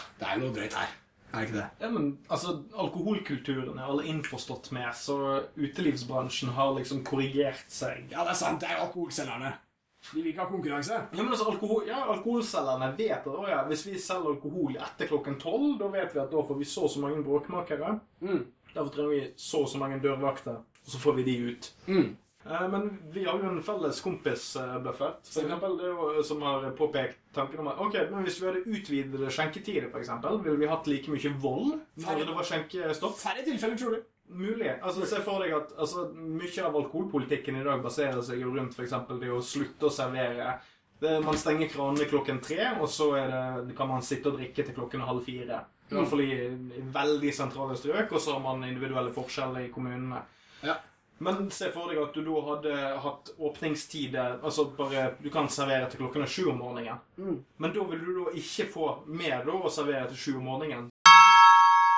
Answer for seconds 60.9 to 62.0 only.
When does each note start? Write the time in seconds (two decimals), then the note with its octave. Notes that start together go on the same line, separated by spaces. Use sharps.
61.06 A#5 C#6 E6 G#6 C#7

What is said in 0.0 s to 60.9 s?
det er jo noe drøyt her. Er det ikke det? Ja, men altså, Alkoholkulturen er alle innforstått med, så utelivsbransjen har liksom korrigert seg. Ja, det er sant. Det er alkoholselgerne. De vil ikke ha konkurranse. Ja, men altså, alkohol, ja, Alkoholselgerne vet at ja, hvis vi selger alkohol etter klokken tolv, da vet vi at da får vi så og så mange bråkmakere. Mm. Derfor trenger vi så og så mange dørvakter, og så får vi de ut. Mm. Eh, Men vi har jo en felles kompis, eh, Buffett, for eksempel, jo, som har påpekt tanken om at ok, men hvis vi hadde utvidede skjenketider, eksempel, ville vi hatt like mye vold Færre. når det var skjenkestopp? Færre tilfeller, tror du? Mulig. Altså, Se for deg at altså, mye av alkoholpolitikken i dag baserer seg jo rundt eksempel det å slutte å servere. Det, man stenger kranene klokken tre, og så det, kan man sitte og drikke til klokken halv fire. I hvert fall i, i veldig sentrale strøk, og så har man individuelle forskjeller i kommunene. Ja. Men se for deg at du da hadde hatt åpningstider Altså bare Du kan servere til klokken er sju om morgenen. Men da ville du da ikke få mer da å servere til sju om morgenen.